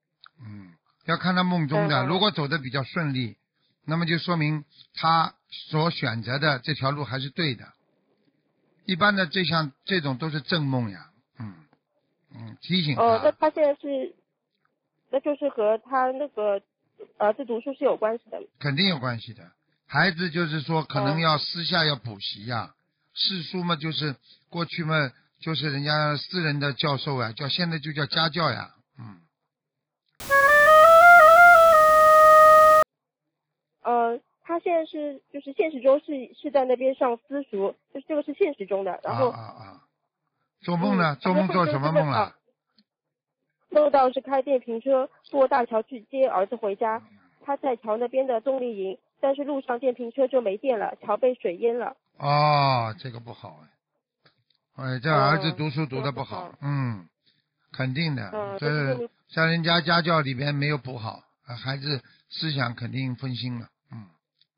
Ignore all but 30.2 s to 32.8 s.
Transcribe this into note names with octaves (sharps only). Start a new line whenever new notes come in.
C#5
C#5
D5
D#5
E5
F5
D#5
E5
F5
E5
D#5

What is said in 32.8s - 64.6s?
呃，他现在是就是现实中是是在那边上私塾，就是这个是现实中的。然后啊啊啊！做梦呢？嗯做梦做什么梦了？啊梦到是开电瓶车过大桥去接儿子回家，他在桥那边的动力营，但是路上电瓶车就没电了，桥被水淹了。哦，这个不好哎，哎，这儿子哦读书读的不好嗯，肯定的，嗯这像人家家教里边没有补好，啊孩子思想肯定分心了，嗯，